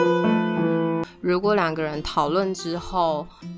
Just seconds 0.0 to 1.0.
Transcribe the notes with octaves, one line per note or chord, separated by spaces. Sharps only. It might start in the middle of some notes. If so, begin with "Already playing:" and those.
Already playing: F3 B4
A3
E3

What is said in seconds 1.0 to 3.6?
如果两个人讨论之后。